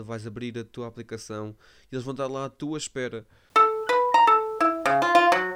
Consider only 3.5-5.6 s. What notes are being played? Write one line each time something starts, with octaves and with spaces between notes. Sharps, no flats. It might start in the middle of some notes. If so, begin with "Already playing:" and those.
A4
B4
A#5
A4
E4
C#3
F4
F4
F#3